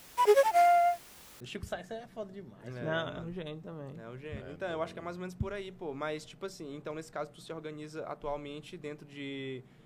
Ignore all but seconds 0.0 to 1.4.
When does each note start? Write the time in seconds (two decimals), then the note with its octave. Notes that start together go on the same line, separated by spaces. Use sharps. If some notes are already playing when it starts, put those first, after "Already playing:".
0.18 B5
0.27 G#4
0.35 C#5
0.44 A5
0.53 F5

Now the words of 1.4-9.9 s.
O Chico Sainz é foda demais. É. Não, é um gênio também. É um gênio. então, eu acho que é mais ou menos por aí, pô. Mas, tipo assim, então nesse caso tu se organiza atualmente dentro de